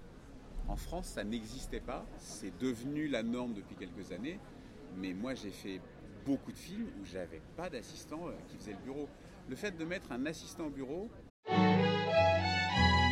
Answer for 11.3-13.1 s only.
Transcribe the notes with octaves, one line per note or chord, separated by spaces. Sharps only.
G#2 D#3 F#3 F#4 A4
G#4 B4
F#2 E3 E5 G#5
F#5 A5
E2 B2 F#3 G#5 B5